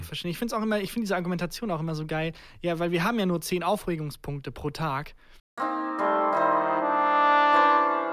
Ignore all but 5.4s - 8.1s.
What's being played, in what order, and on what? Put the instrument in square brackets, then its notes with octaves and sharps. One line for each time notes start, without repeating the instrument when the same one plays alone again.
[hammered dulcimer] A#3 C4 D#4
[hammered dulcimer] G3 C6 [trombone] A3
[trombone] D#3 [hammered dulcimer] D#4 E4 C5
[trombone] D4
[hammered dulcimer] E3 C#4 C5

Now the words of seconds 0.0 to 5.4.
gut verstehen. Ich finde es auch immer, ich finde diese Argumentation auch immer so geil. Ja, weil wir haben ja nur zehn Aufregungspunkte pro Tag.